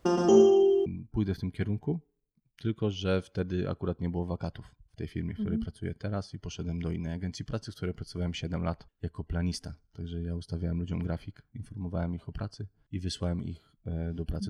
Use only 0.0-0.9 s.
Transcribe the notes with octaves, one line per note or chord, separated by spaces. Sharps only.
F3 F4
F3 F4
A2 G4